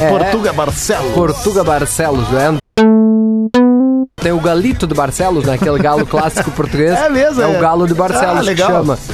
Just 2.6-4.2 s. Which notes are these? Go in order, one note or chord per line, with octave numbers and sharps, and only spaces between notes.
A3
B3
C4